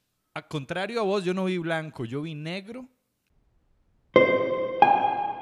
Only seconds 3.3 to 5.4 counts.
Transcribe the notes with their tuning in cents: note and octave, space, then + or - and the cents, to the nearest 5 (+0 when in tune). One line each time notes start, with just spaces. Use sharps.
C5 -10
G#5 -30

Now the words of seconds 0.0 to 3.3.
a contrario a vos, yo no vi blanco, yo vi negro